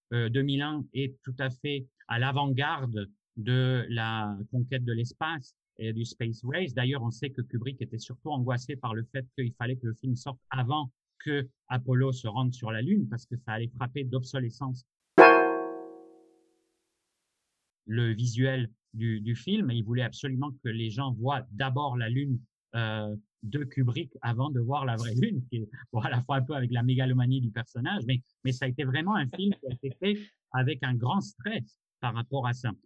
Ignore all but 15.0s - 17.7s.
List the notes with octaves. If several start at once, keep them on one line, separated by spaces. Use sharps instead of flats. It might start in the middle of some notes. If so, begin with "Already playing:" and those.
E4 F#4 A#4 C5 G#5 A5